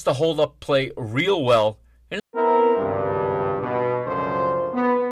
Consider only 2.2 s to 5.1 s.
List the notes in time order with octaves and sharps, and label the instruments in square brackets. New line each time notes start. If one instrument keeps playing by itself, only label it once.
[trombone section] B3 C4 E4 A#4
G#1 C#2 G2
B2
C#2 F#2 D3 F3 C5
B3